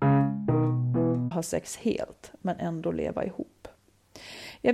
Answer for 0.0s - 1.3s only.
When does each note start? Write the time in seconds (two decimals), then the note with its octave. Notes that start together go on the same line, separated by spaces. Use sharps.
0.02 C#3 G#3
0.48 B2 D#3
0.94 E3 B3